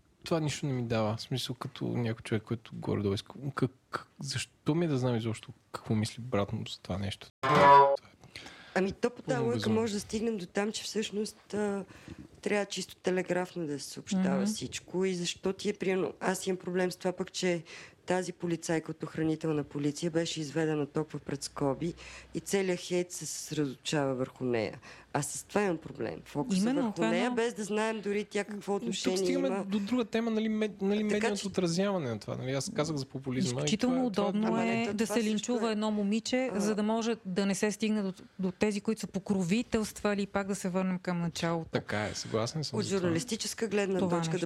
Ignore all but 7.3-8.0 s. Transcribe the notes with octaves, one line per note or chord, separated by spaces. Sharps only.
C3
D3
F#2
C#3